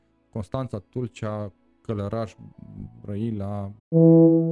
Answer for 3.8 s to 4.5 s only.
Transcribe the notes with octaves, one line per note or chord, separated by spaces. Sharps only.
E3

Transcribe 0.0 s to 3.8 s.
Constanța, Tulcea, Călăraș, Brăila,